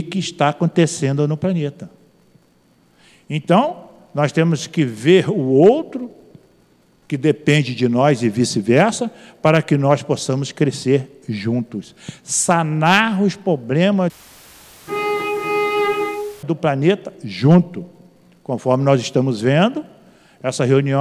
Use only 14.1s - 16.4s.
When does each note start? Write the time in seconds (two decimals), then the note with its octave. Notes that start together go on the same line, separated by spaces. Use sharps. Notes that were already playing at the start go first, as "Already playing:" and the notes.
14.90 G#4
15.38 G#4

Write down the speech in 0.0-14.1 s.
que está acontecendo no planeta. Então, nós temos que ver o outro, que depende de nós e vice-versa, para que nós possamos crescer juntos, sanar os problemas